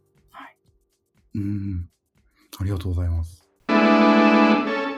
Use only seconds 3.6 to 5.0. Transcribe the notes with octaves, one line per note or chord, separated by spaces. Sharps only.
G#3 A3 B3 D4 E4
C#4 A4